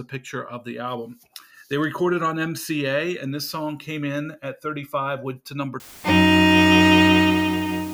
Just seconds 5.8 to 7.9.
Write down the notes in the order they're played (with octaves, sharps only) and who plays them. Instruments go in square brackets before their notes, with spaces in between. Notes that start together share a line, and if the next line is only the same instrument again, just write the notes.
[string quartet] F#2 D#4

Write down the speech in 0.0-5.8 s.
a picture of the album. They recorded on MCA, and this song came in at 35 went to number